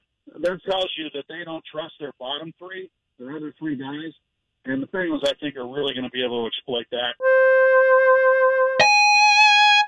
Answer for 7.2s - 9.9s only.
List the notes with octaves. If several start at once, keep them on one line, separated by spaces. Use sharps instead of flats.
C5
G#5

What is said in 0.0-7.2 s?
That tells you that they don't trust their bottom three, their other three guys. And the Penguins, I think, are really going to be able to exploit that.